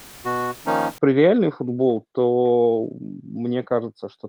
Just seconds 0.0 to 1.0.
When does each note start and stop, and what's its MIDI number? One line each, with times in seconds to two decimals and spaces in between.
0.25 0.51 47
0.25 0.51 66
0.66 0.88 51
0.66 0.88 53
0.66 0.88 58
0.66 0.88 61
0.66 0.88 63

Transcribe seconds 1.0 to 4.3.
про реальный футбол, то мне кажется, что